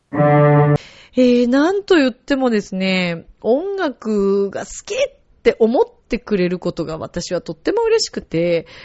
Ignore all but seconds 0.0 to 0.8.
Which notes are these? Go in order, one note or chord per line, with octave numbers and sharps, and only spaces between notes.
D3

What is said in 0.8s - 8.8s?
えー、なんと言ってもですね、音楽が好きって思ってってくれることが私はとっても嬉しくて、